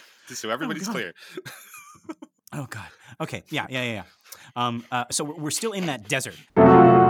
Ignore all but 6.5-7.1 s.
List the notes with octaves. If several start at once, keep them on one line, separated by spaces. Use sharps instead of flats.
F2 C3 F#3 A3 A4
F#4
F4
F#4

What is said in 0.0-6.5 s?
so everybody's God. clear Oh God. Okay. Yeah. Yeah. Yeah. yeah. Um, uh, so we're still in that desert